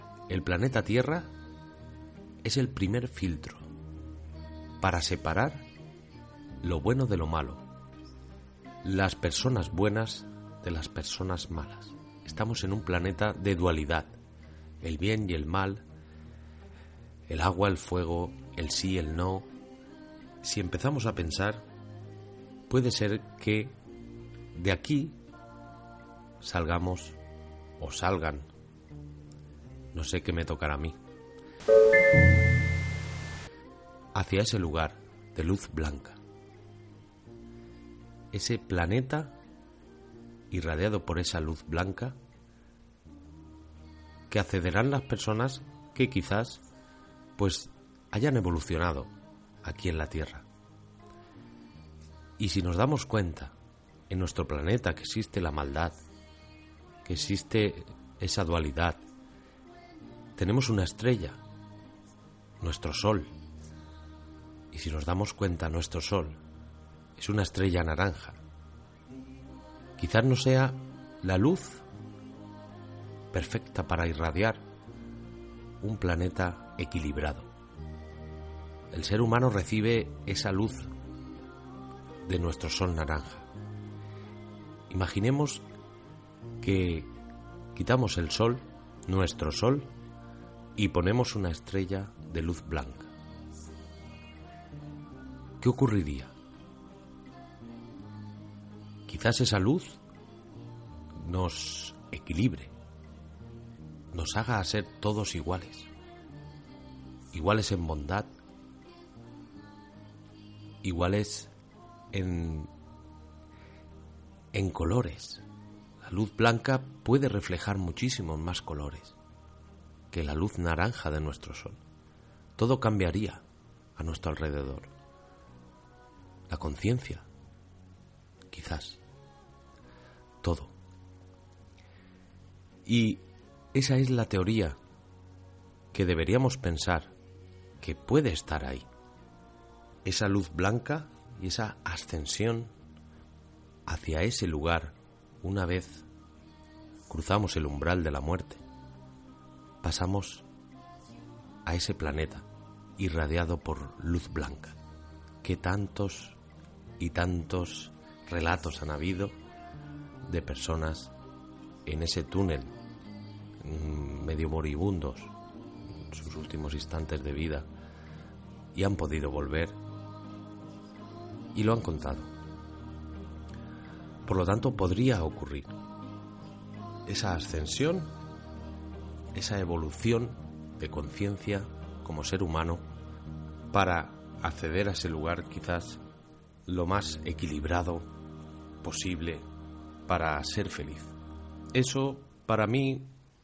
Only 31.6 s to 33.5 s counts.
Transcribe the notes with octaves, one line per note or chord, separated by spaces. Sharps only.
A4 C#5
A6 C7
F2 B2 D#3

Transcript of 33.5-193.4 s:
hacia ese lugar de luz blanca. Ese planeta irradiado por esa luz blanca que accederán las personas que quizás pues hayan evolucionado aquí en la Tierra. Y si nos damos cuenta en nuestro planeta que existe la maldad, que existe esa dualidad, tenemos una estrella, nuestro Sol. Y si nos damos cuenta, nuestro Sol es una estrella naranja. Quizás no sea la luz perfecta para irradiar un planeta equilibrado el ser humano recibe esa luz de nuestro sol naranja. Imaginemos que quitamos el sol, nuestro sol, y ponemos una estrella de luz blanca. ¿Qué ocurriría? Quizás esa luz nos equilibre, nos haga ser todos iguales, iguales en bondad, iguales en, en colores. La luz blanca puede reflejar muchísimos más colores que la luz naranja de nuestro sol. Todo cambiaría a nuestro alrededor. La conciencia, quizás. Todo. Y esa es la teoría que deberíamos pensar que puede estar ahí esa luz blanca y esa ascensión hacia ese lugar una vez cruzamos el umbral de la muerte. Pasamos a ese planeta irradiado por luz blanca, que tantos y tantos relatos han habido de personas en ese túnel mm, medio moribundos en sus últimos instantes de vida y han podido volver y lo han contado. Por lo tanto, podría ocurrir esa ascensión, esa evolución de conciencia como ser humano para acceder a ese lugar quizás lo más equilibrado posible para ser feliz. Eso para mí